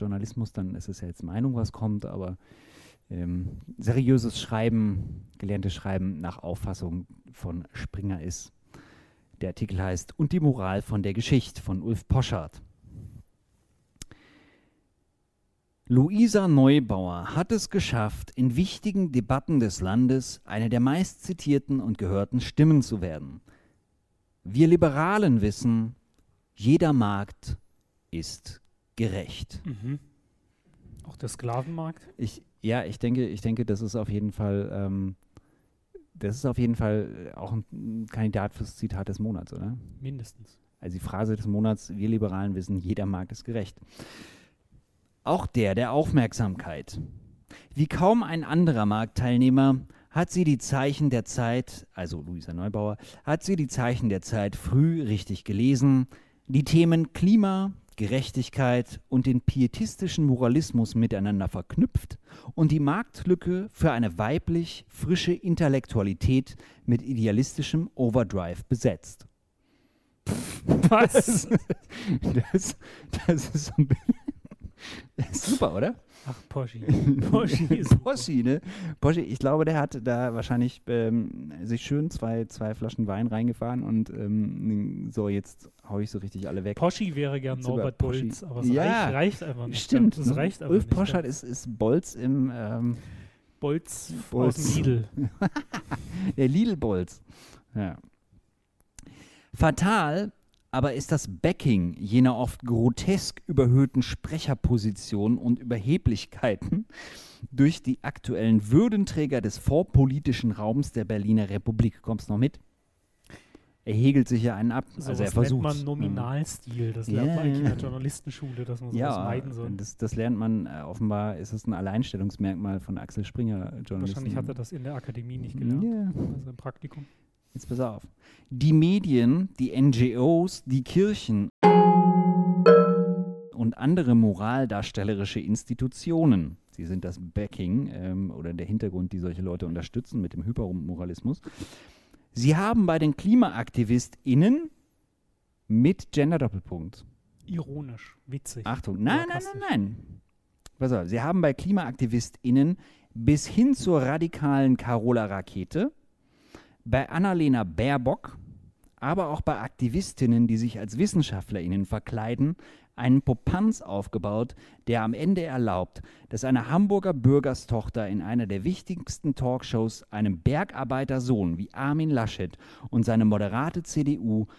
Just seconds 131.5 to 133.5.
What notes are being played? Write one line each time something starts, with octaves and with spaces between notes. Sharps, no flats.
F3 F#3 G#4
A#4 D5